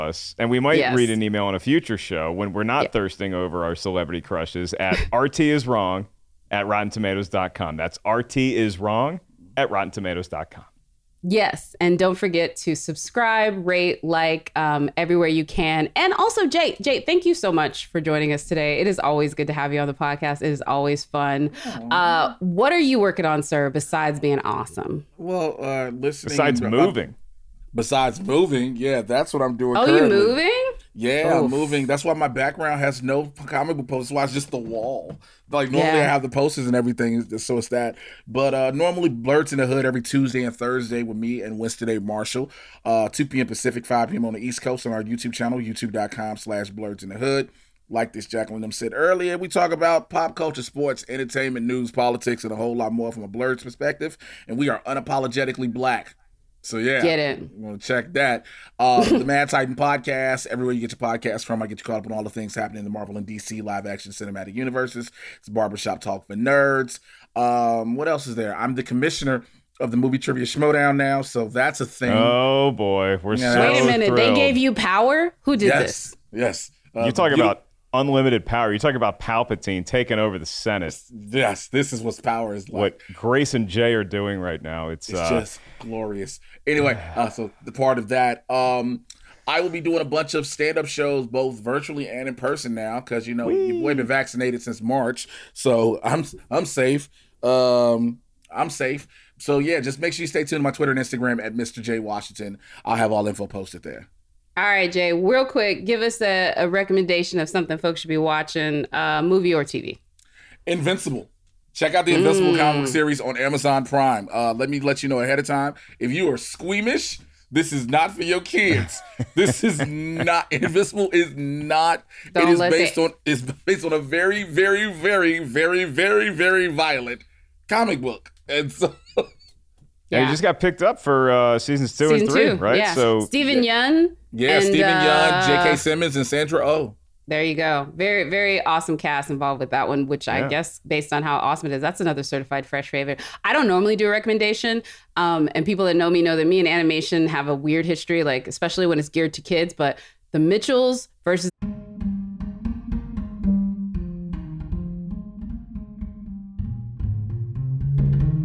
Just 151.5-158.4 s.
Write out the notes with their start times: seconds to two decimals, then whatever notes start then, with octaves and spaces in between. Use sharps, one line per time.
151.62 G#3
152.00 G3
152.40 G#3
152.65 A#3
152.92 A#3
153.17 G#3
153.43 G3
153.94 F3
154.33 D#3
154.60 D#3
154.72 F3
155.11 G#3
155.41 G#3
155.49 A#3
155.75 G#3
156.01 G#3
156.26 G3
156.59 G#2
156.64 A#2
157.00 A#2
157.03 G#2
157.30 A#2
157.55 C3
157.80 C#3
157.98 G#3
158.06 G3
158.13 F3
158.20 D#3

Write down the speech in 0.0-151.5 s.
us, and we might Yes. read an email on a future show when we're not thirsting over our celebrity crushes at rtiswrong at rottentomatoes.com. That's RT is wrong at rottentomatoes.com. Yes, and don't forget to subscribe, rate, like um, everywhere you can. And also, Jay, Jay, thank you so much for joining us today. It is always good to have you on the podcast. It is always fun. Uh, what are you working on, sir? Besides being awesome? Well, uh, listening. Besides moving. Besides moving, yeah, that's what I'm doing. Oh, you moving? Yeah, I'm moving. That's why my background has no comic book posters. Why it's just the wall. Like normally Yeah. I have the posters and everything, so it's that. But uh normally Blerds in the Hood every Tuesday and Thursday with me and Winston A. Marshall. Uh 2 p.m. Pacific, 5 p.m. on the East Coast on our YouTube channel, youtube.com slash Blerds in the Hood. Like this Jacqueline them said earlier, we talk about pop culture, sports, entertainment, news, politics, and a whole lot more from a Blerds perspective. And we are unapologetically black. So yeah, Get it. You want to check that? Uh, the Mad Titan podcast, everywhere you get your podcast from. I get you caught up on all the things happening in the Marvel and DC live action cinematic universes. It's barbershop talk for nerds. Um, what else is there? I'm the commissioner of the movie trivia schmoedown now, so that's a thing. Oh, boy. We're Yeah. so Wait a minute. They gave you power? Who did yes, this? yes. Uh, you talk you- about unlimited power. You talk about Palpatine taking over the Senate. Yes, this is what power is like. What Grace and Jay are doing right now. It's, It's uh, just glorious. Anyway, uh, so the part of that, um, I will be doing a bunch of stand-up shows, both virtually and in person now, because you know your boy been vaccinated since March, so I'm I'm safe. Um, I'm safe. So yeah, just make sure you stay tuned to my Twitter and Instagram at Mr. J Washington. I'll have all info posted there. All right, Jay, real quick, give us a, a recommendation of something folks should be watching, uh, movie or TV. Invincible. Check out the Invincible Mm. comic series on Amazon Prime. Uh, let me let you know ahead of time. If you are squeamish, this is not for your kids. this is not Invincible is not. Don't it is based the- on is based on a very very very very very very violent comic book, and so yeah, you just got picked up for uh, seasons two Season and three, two, right? yeah. So Steven Yeun. yeah, and, Steven uh, Yeun, J.K. Simmons, and Sandra Oh. There you go. Very, very awesome cast involved with that one, which Yeah. I guess based on how awesome it is, that's another certified fresh favorite. I don't normally do a recommendation. Um, and people that know me know that me and animation have a weird history, like especially when it's geared to kids. But The Mitchells versus